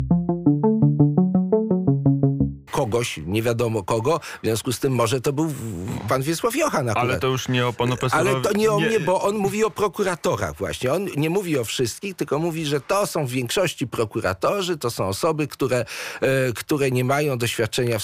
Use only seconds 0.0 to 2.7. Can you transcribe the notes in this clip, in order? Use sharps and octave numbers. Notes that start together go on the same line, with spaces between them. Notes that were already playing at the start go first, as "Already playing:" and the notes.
Already playing: C2
F3
F3
D3
A3
D3
D3
F#3
F#3
A3
F#3
C#3
C#3
C#3
C#2